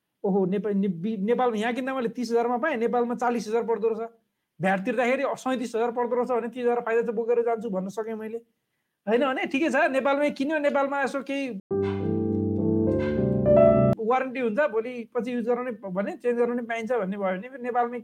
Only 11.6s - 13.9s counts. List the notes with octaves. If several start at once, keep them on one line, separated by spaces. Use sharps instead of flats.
G2 G4
E3 A3
G2
E3 A3
D2 C5
C3 G3
D2 D5
E5
D5
C3 G3